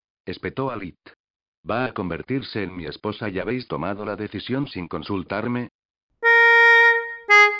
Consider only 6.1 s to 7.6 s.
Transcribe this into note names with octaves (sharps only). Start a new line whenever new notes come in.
A#4
G#4